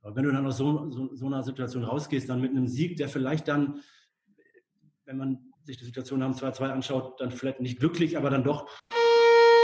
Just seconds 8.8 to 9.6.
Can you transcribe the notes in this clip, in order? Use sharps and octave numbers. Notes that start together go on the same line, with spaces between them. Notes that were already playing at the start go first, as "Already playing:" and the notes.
A#4